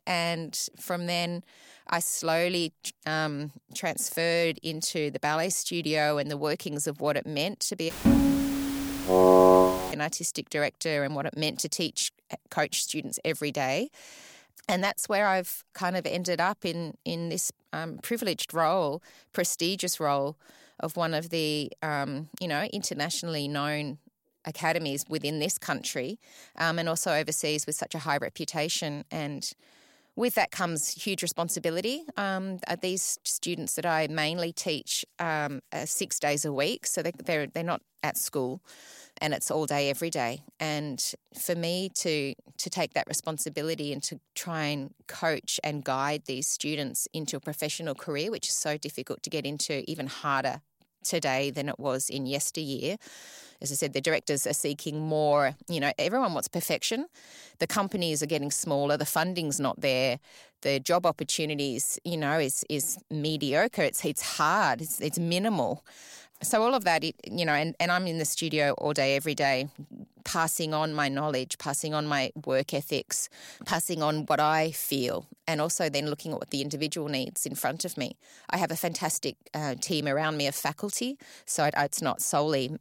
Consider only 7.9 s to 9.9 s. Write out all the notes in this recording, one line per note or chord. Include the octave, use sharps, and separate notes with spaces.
C#4
F#2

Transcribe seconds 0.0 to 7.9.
And from then, I slowly um, transferred into the ballet studio and the workings of what it meant to be